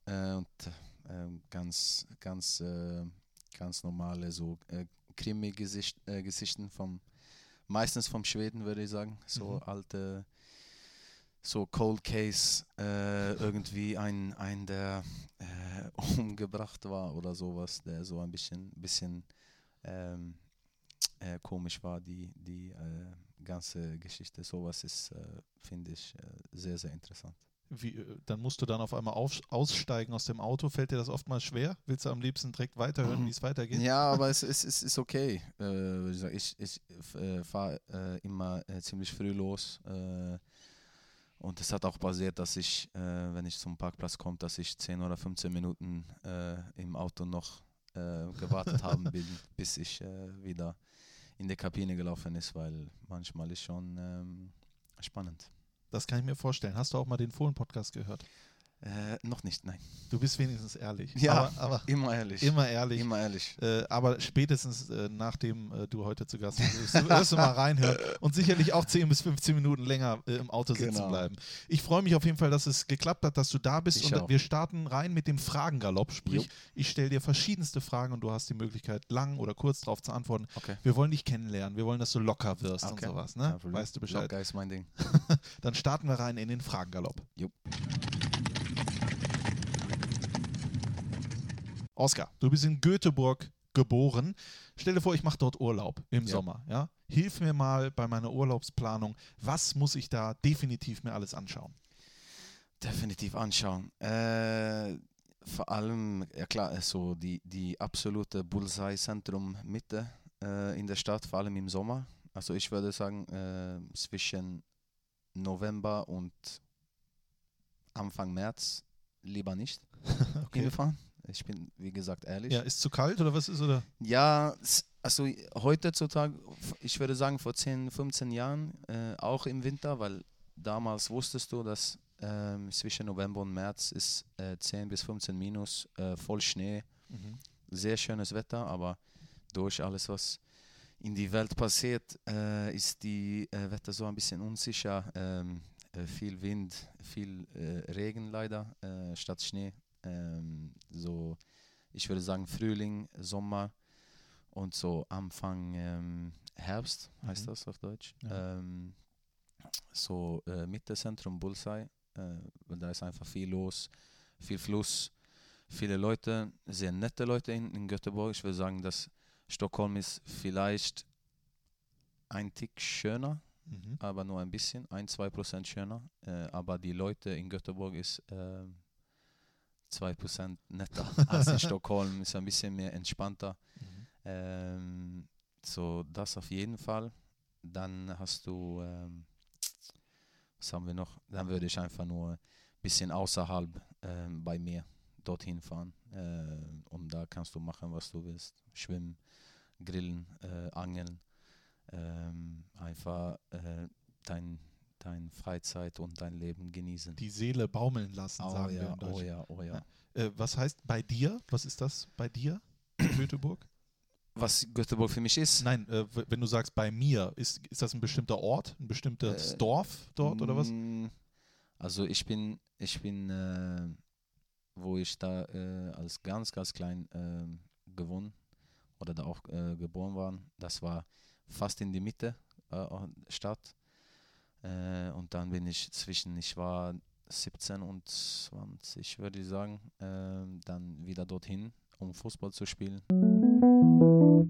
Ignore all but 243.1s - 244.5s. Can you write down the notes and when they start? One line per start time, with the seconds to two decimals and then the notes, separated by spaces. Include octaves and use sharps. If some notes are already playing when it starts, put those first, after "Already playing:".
Already playing: F#3
243.22 A3
243.43 B3
243.62 B3
243.82 E3
244.01 E3
244.21 D4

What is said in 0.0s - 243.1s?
Äh, und äh, ganz, ganz, äh, ganz normale so äh, Krimi-Gesicht, äh, Gesichten vom meistens vom Schweden würde ich sagen. So Mhm. alte so Cold Case, äh, irgendwie ein, ein der äh, umgebracht war oder sowas, der so ein bisschen, bisschen ähm, äh, komisch war, die, die äh, ganze Geschichte. Sowas ist, äh, finde ich, äh, sehr, sehr interessant. Wie, äh, dann musst du dann auf einmal auf, aussteigen aus dem Auto. Fällt dir das oftmals schwer? Willst du am liebsten direkt weiterhören, Mhm. wie es weitergeht? Ja, aber es, es, es ist okay. Äh, ich ich äh, fahre äh, immer äh, ziemlich früh los. Äh, und es hat auch passiert, dass ich, äh, wenn ich zum Parkplatz komme, dass ich 10 oder 15 Minuten im Auto noch gewartet haben bin, bis ich wieder in die Kabine gelaufen ist, weil manchmal ist schon ähm, spannend. Das kann ich mir vorstellen. Hast du auch mal den Fohlen-Podcast gehört? Äh, noch nicht, nein. Du bist wenigstens ehrlich. Ja. Aber, aber Immer ehrlich. immer ehrlich. Immer ehrlich. Äh, aber spätestens äh, nachdem äh, du heute zu Gast bist, wirst du- mal reinhören und sicherlich auch 10 bis 15 Minuten länger äh, im Auto sitzen Genau. bleiben. Ich freue mich auf jeden Fall, dass es geklappt hat, dass du da bist Ich und auch. wir starten rein mit dem Fragengalopp. Sprich, Jo. ich stelle dir verschiedenste Fragen und du hast die Möglichkeit, lang oder kurz darauf zu antworten. Okay. Wir wollen dich kennenlernen, wir wollen, dass du locker wirst und Okay. sowas. Kein Ne? Problem. Weißt du Bescheid? Locker ist mein Ding. Dann starten wir rein in den Fragengalopp. Jupp. Oskar, du bist in Göteborg geboren. Stell dir vor, ich mache dort Urlaub im Ja. Sommer. Ja? Hilf mir mal bei meiner Urlaubsplanung. Was muss ich da definitiv mir alles anschauen? Definitiv anschauen. Äh, vor allem, ja klar, so die, die absolute Bullseye-Zentrum Mitte äh, in der Stadt, vor allem im Sommer. Also ich würde sagen, äh, zwischen November und Anfang März lieber nicht hinfahren. Ich bin, wie gesagt, ehrlich. Ja, ist zu kalt oder was ist oder? Ja, also heutzutage, ich würde sagen vor 10, 15 Jahren, äh, auch im Winter, weil damals wusstest du, dass ähm, zwischen November und März ist äh, 10 bis 15 minus, äh, voll Schnee, sehr schönes Wetter, aber durch alles, was in die Welt passiert, äh, ist die äh, Wetter so ein bisschen unsicher. Ähm, äh, viel Wind, viel äh, Regen leider äh, statt Schnee ähm, so, ich würde sagen Frühling, Sommer und so Anfang ähm, Herbst heißt mhm. das auf Deutsch. Ja. Ähm, so äh, Mittezentrum Bullseye, äh, da ist einfach viel los, viel Fluss, viele Leute, sehr nette Leute in, in Göteborg. Ich würde sagen, dass Stockholm ist vielleicht ein Tick schöner, mhm. aber nur ein bisschen, ein, zwei Prozent schöner. Äh, aber die Leute in Göteborg ist äh, 2% netter als in Stockholm, ist ein bisschen mehr entspannter. Mhm. Ähm, so, das auf jeden Fall. Dann hast du, ähm, was haben wir noch? Dann würde ich einfach nur ein bisschen außerhalb ähm, bei mir dorthin fahren. Äh, und da kannst du machen, was du willst. Schwimmen, grillen, äh, angeln. Ähm, einfach äh, dein dein Freizeit und dein Leben genießen. Die Seele baumeln lassen, oh, sagen wir ja, Deutschen. oh ja, oh ja. Äh, was heißt bei dir? Was ist das bei dir? Göteborg? Was Göteborg für mich ist? Nein, äh, wenn du sagst bei mir, ist, ist das ein bestimmter Ort, ein bestimmtes Äh, Dorf dort oder was? Mm, Also ich bin, ich bin, äh, wo ich da äh, als ganz, ganz klein äh, gewohnt oder da auch geboren war, das war fast in die Mitte äh, Stadt. Äh, und dann bin ich zwischen, ich war 17 und 20, würde ich sagen, äh, dann wieder dorthin, um Fußball zu spielen.